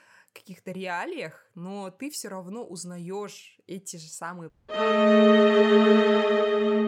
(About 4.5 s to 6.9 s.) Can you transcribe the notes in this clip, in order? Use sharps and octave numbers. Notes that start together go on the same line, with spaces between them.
A3 G#4 D#5